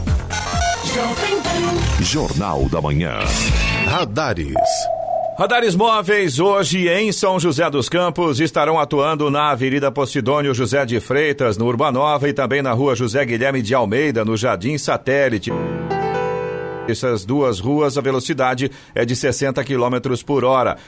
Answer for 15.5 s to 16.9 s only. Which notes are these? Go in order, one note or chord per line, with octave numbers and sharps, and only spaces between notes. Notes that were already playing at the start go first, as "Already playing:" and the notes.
Already playing: E2 C3 F3 A3 B4
G4
A4
B4